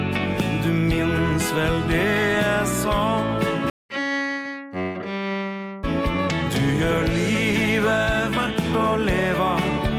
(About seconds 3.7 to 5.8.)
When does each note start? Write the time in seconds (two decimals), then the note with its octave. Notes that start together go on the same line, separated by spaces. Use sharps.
3.91 C#4
4.73 F#2
5.04 G3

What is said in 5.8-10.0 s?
Du gjør livet verdt å leva